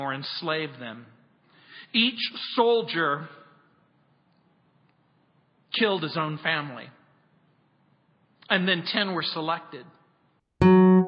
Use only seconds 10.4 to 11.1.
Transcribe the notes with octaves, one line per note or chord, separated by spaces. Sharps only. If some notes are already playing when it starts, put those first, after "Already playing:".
F#3